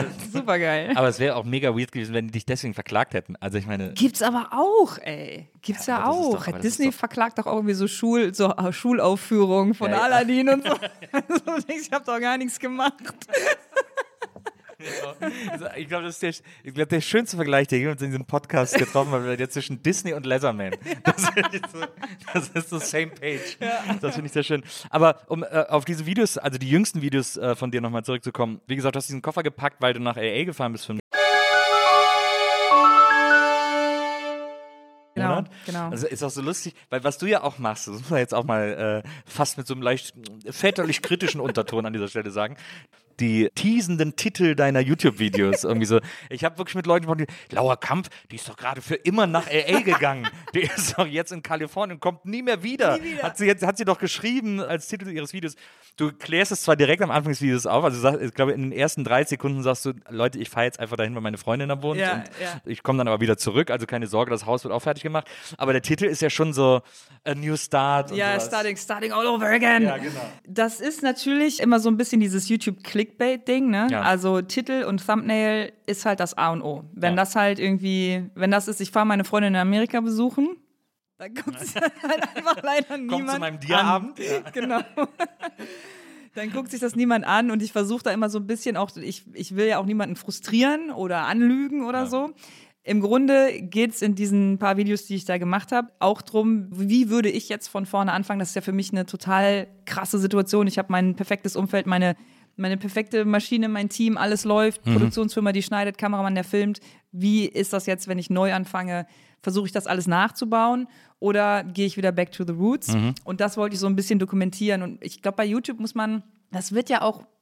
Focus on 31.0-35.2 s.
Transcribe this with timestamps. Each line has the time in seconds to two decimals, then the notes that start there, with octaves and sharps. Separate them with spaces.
31.14 G#4 D5 F#5 G#6
31.34 G#6
31.53 F#6
31.72 E6
31.86 C#6
31.92 D6
32.71 D4 A4 D5 C#6
32.84 E6
32.97 E6
33.10 G#6
33.30 F#6